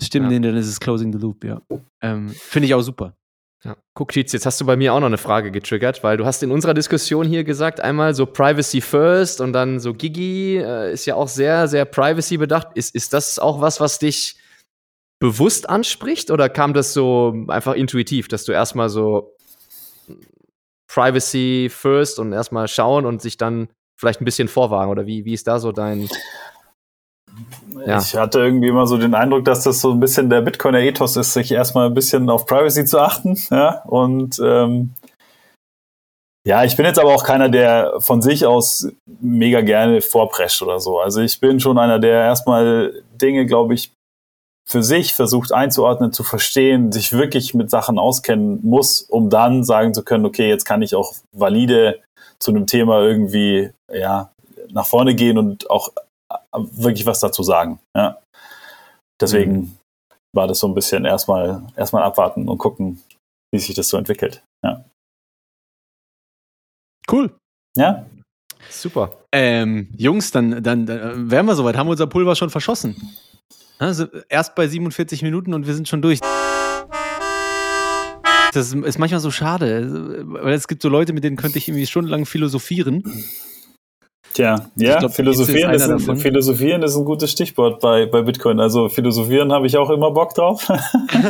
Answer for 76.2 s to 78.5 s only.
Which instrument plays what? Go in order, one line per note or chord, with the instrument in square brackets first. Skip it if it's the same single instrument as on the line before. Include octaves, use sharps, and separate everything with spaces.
[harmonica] C#4 E4 G4
D4 D#4
E4 G4
[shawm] E4 [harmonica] F4 D#5 G#5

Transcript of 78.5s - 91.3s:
Das ist, ist manchmal so schade, weil es gibt so Leute, mit denen könnte ich irgendwie stundenlang philosophieren. Tja, ja, glaub, philosophieren, ist ist ein, philosophieren ist ein gutes Stichwort bei, bei Bitcoin. Also philosophieren habe ich auch immer Bock drauf.